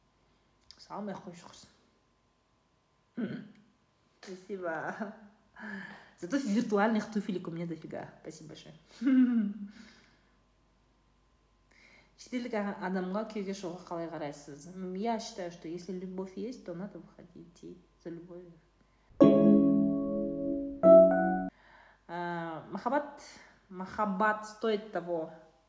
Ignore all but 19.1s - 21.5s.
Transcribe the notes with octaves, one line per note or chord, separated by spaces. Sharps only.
E3 G#3 C#4 E4 C#5
F#3 C#4 E4 E5
F#5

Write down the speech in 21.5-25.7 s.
Махаббат махаббат стоит того.